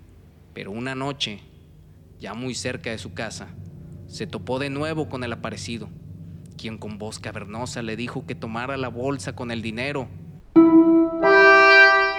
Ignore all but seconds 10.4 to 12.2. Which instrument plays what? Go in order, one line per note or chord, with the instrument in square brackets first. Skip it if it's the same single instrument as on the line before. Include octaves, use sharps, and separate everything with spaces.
[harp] E4
[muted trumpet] G4 [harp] E5 B5